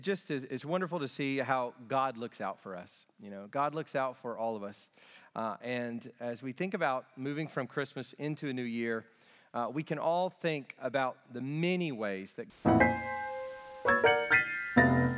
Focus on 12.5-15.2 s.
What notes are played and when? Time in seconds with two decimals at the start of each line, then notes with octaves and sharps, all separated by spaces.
12.65 A1 F2 A#2 E4 F#5
12.80 C5 G#5 G6 B6 C7
13.85 B4 C#5 C#6 E6 G#6 A6
14.04 A#4 D5 F#5 G6 C#7 F#7
14.31 F6 G6 A6 B6 C7 D#7
14.76 F1 C3 B3 F5 A6 A#6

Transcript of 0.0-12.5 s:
just is it's wonderful to see how God looks out for us. You know, God looks out for all of us. Uh, and as we think about moving from Christmas into a new year, uh, we can all think about the many ways that